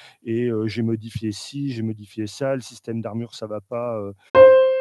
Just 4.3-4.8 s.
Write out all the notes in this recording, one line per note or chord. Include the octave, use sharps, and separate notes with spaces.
C5